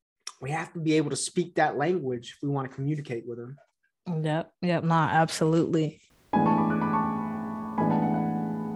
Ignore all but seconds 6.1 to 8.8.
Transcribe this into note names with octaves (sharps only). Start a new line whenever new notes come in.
A2 E3 G#3 B3 D4 G#5 B5
A5 C#6
B5 D6
D6 F#6
B5 D6
A5 C#6
A2 E3 G#3 B3 D4 G#5 B5
F#5 A5
F#5
F#5